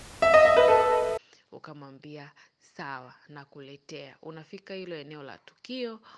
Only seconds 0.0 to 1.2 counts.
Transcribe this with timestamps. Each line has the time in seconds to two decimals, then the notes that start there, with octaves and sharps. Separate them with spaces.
0.22 E5
0.34 D#5
0.45 E5
0.57 B4
0.68 A4